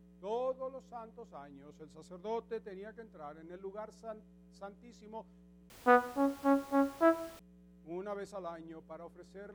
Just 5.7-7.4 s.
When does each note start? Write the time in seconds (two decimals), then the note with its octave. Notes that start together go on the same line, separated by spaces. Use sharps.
5.87 B3
6.16 C#4
6.45 C#4
6.73 C#4
7.01 E4